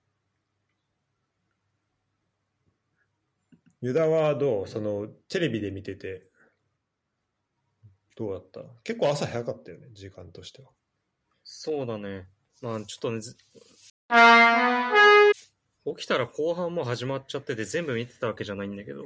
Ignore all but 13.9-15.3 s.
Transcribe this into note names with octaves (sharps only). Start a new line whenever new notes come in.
A#3
B3
G#4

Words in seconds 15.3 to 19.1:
起きたら後半もう始まっちゃってて全部見てたわけじゃないんだけど。